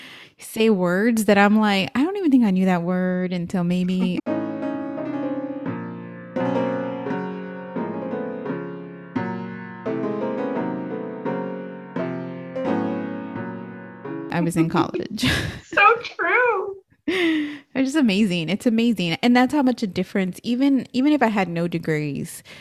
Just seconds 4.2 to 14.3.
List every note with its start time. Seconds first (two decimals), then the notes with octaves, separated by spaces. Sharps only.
4.26 A2 E3 C#4 D#4
4.62 C#4 D#4
4.97 C3 E3 D#4
5.05 D4
5.13 C#4
5.22 C4 D4
5.66 A#2 F3
6.36 B2 F#3 C4
6.45 C#4
6.55 A#3 C4
7.06 C#3 F#3
7.76 A2 F3 G#3 A#3
7.94 C#4
8.02 C4
8.11 A3 B3
8.45 C#3 F3
9.16 A#2 F#3
9.86 C3 E3 A3
10.03 G#3
10.21 A#3 C4
10.38 B3 C#4
10.55 C3 D#3 F#3 A#3 C4
10.90 A3 B3
11.25 C#3 F#3 A#3 C4
11.96 C3 F3
12.56 C4
12.65 A2 F#3 B3 C#4
13.35 A#2 F#3
14.04 C#3 E3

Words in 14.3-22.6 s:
I was in college. so true. It's just amazing. It's amazing. And that's how much a difference even even if I had no degrees,